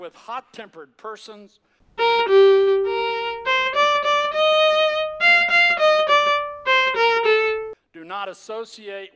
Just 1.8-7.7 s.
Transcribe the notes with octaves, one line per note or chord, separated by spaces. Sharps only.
A#4
G4
A#4
C5
D5
D5
D#5
F5
F5
D#5
D5
C5
A#4
A4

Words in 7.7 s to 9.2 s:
Do not associate